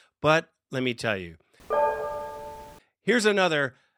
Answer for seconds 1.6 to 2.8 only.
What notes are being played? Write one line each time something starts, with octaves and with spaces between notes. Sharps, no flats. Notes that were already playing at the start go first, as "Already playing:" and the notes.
A4 D5 A5